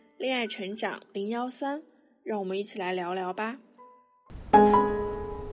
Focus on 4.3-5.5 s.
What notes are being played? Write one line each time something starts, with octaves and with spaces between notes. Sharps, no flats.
G#3 G#5
B5